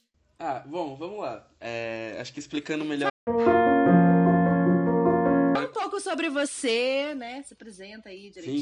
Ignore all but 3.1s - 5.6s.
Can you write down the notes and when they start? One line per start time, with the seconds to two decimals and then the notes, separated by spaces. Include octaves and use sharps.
3.27 A#3
3.46 F4
3.66 C#4
3.86 F3
4.06 A#3
4.26 F4
4.46 C#4
4.66 F3
4.86 A#3
5.05 F4
5.25 C#4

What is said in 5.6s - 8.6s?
Fala um pouco sobre você, né? Se apresenta aí direitinho.